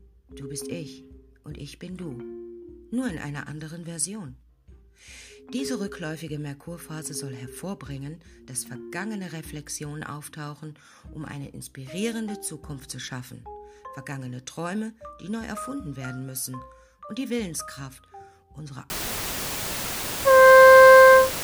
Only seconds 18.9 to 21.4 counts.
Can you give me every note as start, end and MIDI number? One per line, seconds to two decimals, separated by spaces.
20.28 21.25 72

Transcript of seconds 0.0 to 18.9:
Du bist ich und ich bin du. Nur in einer anderen Version. Diese rückläufige Merkurphase soll hervorbringen, dass vergangene Reflexionen auftauchen, um eine inspirierende Zukunft zu schaffen, vergangene Träume, die neu erfunden werden müssen, und die Willenskraft, unsere